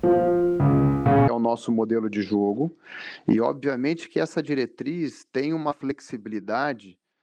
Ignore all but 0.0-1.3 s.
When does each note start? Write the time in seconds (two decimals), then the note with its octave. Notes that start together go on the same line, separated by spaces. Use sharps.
0.03 F3
0.60 C#2
1.06 C#3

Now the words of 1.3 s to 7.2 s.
é o nosso modelo de jogo, e obviamente que essa diretriz tem uma flexibilidade